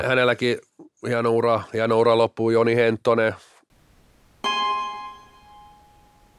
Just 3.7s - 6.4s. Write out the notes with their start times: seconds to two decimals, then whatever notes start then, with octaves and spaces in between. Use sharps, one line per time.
4.44 G#5 C6